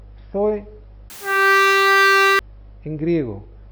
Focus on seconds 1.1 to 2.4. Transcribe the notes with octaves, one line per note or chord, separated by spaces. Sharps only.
G4